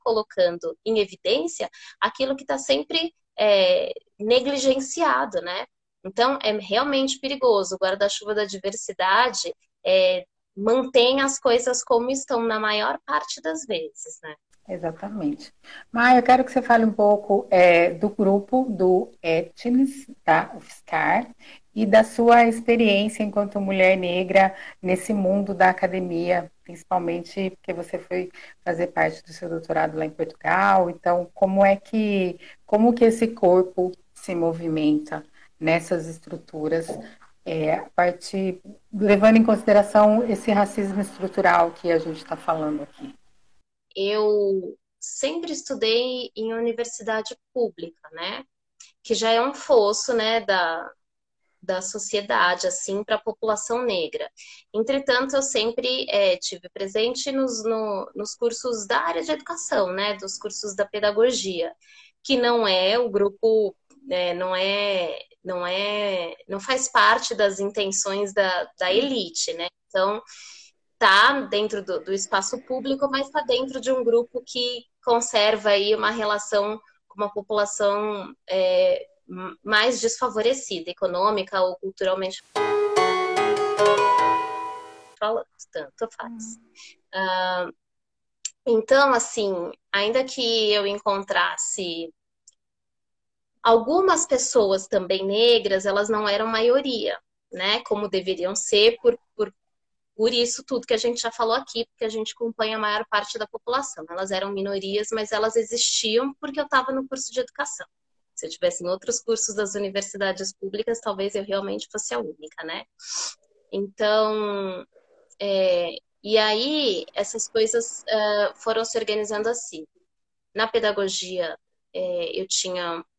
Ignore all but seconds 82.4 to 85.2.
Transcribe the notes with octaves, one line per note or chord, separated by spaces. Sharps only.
A2 G#4
F#3 A3 F#4
A2 G#4
G#4
E3 G#3
C#5
B4
A2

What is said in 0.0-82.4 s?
colocando em evidência aquilo que está sempre é, negligenciado, né? Então, é realmente perigoso. O guarda-chuva da diversidade é, mantém as coisas como estão na maior parte das vezes, né? Exatamente. Maia, eu quero que você fale um pouco é, do grupo do Etnis, da UFSCar, e da sua experiência enquanto mulher negra nesse mundo da academia, principalmente porque você foi fazer parte do seu doutorado lá em Portugal. Então, como é que, como que esse corpo se movimenta nessas estruturas, é, a levando em consideração esse racismo estrutural que a gente está falando aqui? Eu sempre estudei em universidade pública, né? Que já é um fosso, né, da, da sociedade, assim, para a população negra. Entretanto, eu sempre é, tive presente nos, no, nos cursos da área de educação, né, dos cursos da pedagogia, que não é o grupo, é, não é não é, não faz parte das intenções da, da elite, né? Então, tá dentro do, do espaço público, mas está dentro de um grupo que conserva aí uma relação com uma população é, mais desfavorecida, econômica ou culturalmente